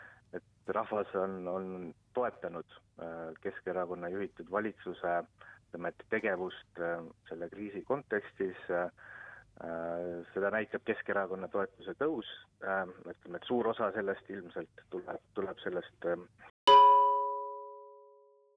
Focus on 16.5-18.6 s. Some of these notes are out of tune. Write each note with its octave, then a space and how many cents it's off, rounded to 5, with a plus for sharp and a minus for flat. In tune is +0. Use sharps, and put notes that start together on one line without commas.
G#4 +0 C#5 +0 B5 +0